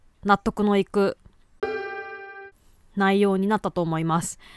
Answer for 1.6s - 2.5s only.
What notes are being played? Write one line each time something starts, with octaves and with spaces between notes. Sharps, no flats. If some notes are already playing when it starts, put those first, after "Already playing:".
G4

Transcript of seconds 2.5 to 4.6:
内容になったと思います。